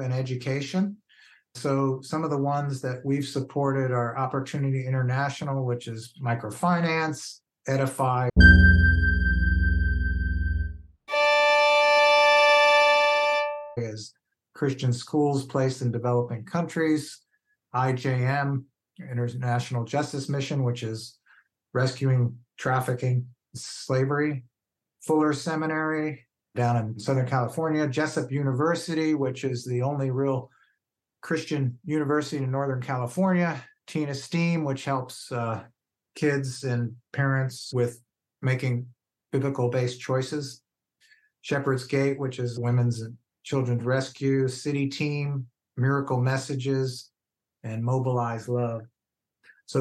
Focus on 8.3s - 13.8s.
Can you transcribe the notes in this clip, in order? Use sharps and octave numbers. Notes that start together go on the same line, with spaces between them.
B1 E2 G6
D5 A5